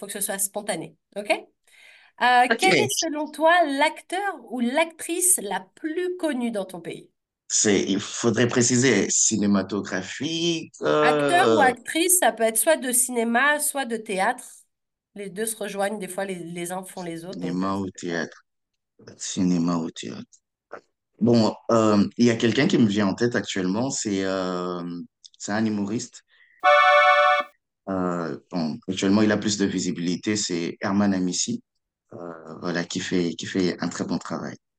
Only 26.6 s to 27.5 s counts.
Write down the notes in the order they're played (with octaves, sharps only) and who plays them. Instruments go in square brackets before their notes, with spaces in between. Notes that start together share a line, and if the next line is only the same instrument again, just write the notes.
[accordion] D5 F#5 C#6 D6 E6